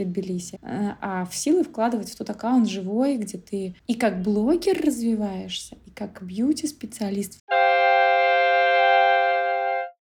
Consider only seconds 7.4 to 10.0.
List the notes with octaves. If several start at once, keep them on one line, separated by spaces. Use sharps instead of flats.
G4 C5 F5 G5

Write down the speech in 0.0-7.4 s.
Тбилиси. Э, а в силы вкладывать в тот аккаунт живой, где ты и как блогер развиваешься, как бьюти-специалист